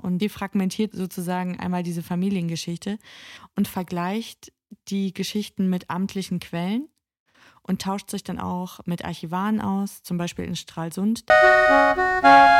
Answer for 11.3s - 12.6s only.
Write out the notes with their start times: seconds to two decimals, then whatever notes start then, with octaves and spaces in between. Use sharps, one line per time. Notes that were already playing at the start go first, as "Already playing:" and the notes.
Already playing: D#5 F#5
11.43 F#4
11.69 C#4
11.97 F#4
12.24 C#4 F5 G#5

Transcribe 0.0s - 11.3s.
und defragmentiert sozusagen einmal diese Familiengeschichte und vergleicht die Geschichten mit amtlichen Quellen und tauscht sich dann auch mit Archivaren aus, zum Beispiel in Stralsund.